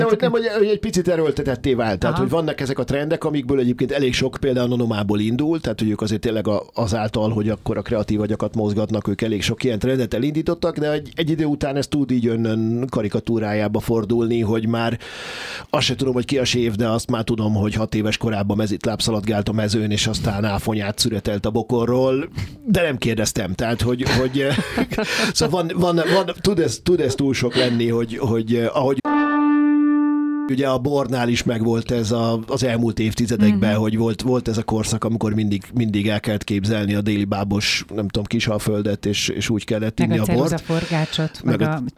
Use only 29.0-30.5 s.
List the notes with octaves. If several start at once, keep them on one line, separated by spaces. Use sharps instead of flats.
D4 A5